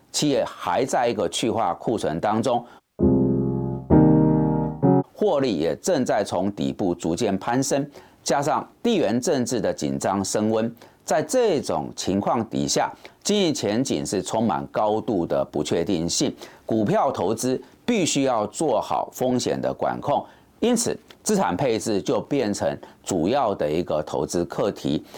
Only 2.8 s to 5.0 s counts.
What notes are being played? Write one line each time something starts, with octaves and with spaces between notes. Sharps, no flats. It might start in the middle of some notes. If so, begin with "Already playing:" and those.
C2 C3 F3 G#3
C2 C3 D#3 A#3 D#4
C#3 F#3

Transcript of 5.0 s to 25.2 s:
获利也正在从底部逐渐攀升，加上地缘政治的紧张升温，在这种情况底下，经济前景是充满高度的不确定性，股票投资必须要做好风险的管控，因此资产配置就变成主要的一个投资课题。